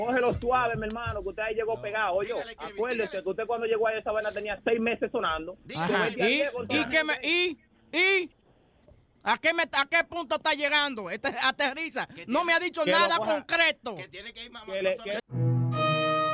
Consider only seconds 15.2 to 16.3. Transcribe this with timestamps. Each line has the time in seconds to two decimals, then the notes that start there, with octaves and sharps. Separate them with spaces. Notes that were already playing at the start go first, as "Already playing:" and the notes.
15.30 B2 E3
15.73 D#3 D#5